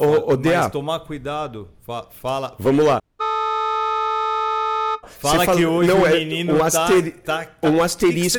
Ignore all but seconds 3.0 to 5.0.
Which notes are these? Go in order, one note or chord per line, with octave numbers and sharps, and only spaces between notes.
A4 D#6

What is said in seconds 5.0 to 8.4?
Fala fala, que hoje não, o é menino um, tá, asteri tá, tá, um asterisco.